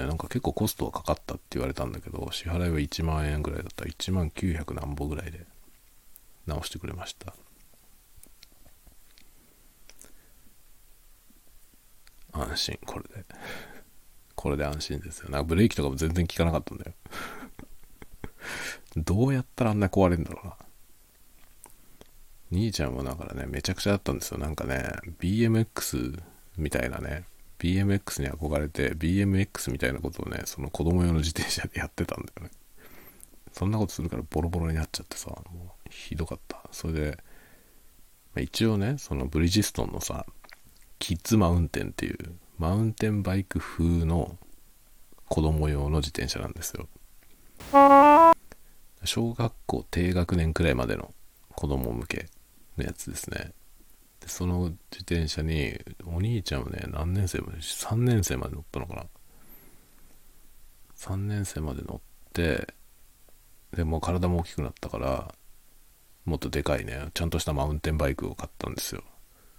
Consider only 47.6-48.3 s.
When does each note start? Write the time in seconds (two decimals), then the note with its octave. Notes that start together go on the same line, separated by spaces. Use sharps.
47.74 C#4
47.89 C#4
48.03 D4
48.17 E4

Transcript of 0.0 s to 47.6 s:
なんか結構コストはかかったって言われたんだけど、支払いは1万円ぐらいだったら1万900何ぼぐらいで 直してくれました。安心、これで。これで安心ですよ。なんかブレーキとかも全然効かなかったんだよ。どうやったらあんな壊れるんだろうな。兄ちゃんはだからね、めちゃくちゃだったんですよ。なんかね、BMX みたいなね、BMX に憧れて BMX みたいなことをね、その子供用の自転車でやってたんだよね。そんなことするからボロボロになっちゃってさ、もうひどかった。それで、まあ、一応ね、そのブリヂストンのさ、キッズマウンテンっていうマウンテンバイク風の子供用の自転車なんですよ。